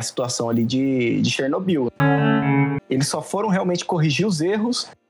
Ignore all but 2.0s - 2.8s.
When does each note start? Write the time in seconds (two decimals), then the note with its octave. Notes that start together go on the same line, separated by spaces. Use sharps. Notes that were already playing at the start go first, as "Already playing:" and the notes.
Already playing: D3 C#4
2.18 A3
2.42 C#3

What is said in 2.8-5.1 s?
Eles só foram realmente corrigir os erros